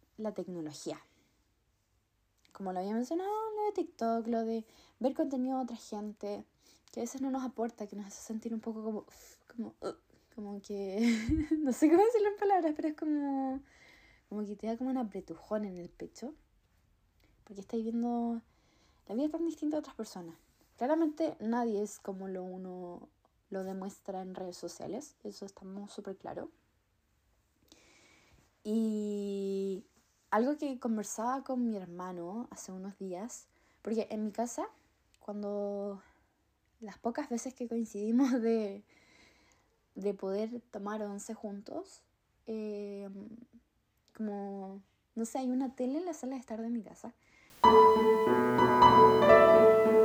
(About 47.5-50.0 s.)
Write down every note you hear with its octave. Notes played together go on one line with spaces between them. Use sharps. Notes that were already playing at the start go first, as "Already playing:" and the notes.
A3 B5
A3
B2
B2 B5
B5
A3
A3 D5
E5
A3
A3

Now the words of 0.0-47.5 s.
la tecnología. Como lo había mencionado, lo de TikTok, lo de ver contenido de otra gente, que a veces no nos aporta, que nos hace sentir un poco como, como, como que, no sé cómo decirlo en palabras, pero es como, como que te da como un apretujón en el pecho, porque estáis viendo la vida tan distinta a otras personas. Claramente nadie es como lo uno lo demuestra en redes sociales, eso estamos súper claro. Y algo que conversaba con mi hermano hace unos días, porque en mi casa, cuando las pocas veces que coincidimos de, de poder tomar once juntos, eh, como, no sé, hay una tele en la sala de estar de mi casa.